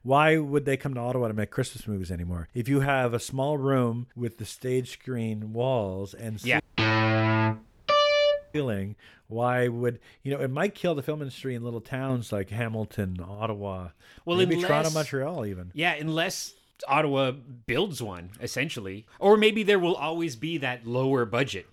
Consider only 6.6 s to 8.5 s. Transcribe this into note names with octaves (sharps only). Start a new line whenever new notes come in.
A2
D5